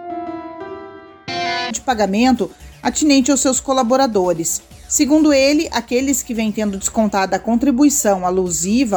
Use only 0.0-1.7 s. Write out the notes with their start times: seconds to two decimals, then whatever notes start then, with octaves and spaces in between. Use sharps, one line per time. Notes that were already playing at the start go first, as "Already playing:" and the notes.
Already playing: F4
0.10 E4
0.27 E4
0.60 G4
1.28 C4 F4
1.46 B3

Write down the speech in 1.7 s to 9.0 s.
de pagamento atinente aos seus colaboradores. Segundo ele, aqueles que vêm tendo descontada a contribuição alusiva